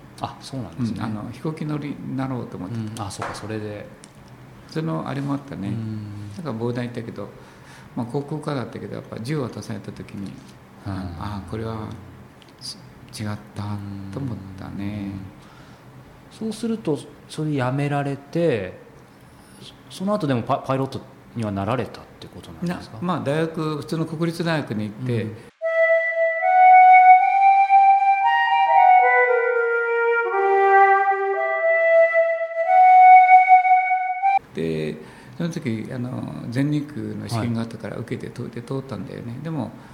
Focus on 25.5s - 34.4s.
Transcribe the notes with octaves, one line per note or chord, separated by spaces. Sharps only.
E5
E5
E5
F#5
G5
G5
A#5
G5
E5
F#5
B4
A#4
A#4
F#4
G4
G4
E5
E5
E5
F#5
G5